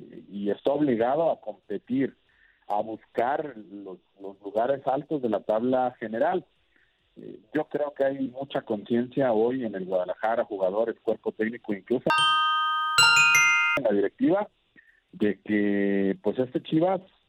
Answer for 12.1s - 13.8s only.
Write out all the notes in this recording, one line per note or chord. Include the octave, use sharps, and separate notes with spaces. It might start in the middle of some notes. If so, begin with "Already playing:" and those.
Already playing: A#5 D#6 G6
G7
A#5 F6 F7
D#7
C7